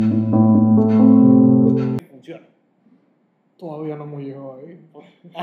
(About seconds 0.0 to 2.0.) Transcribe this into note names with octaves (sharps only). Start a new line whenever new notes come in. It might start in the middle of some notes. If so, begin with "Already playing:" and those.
Already playing: A2
A2
A2
A2
A3
C4
C3
C3
A4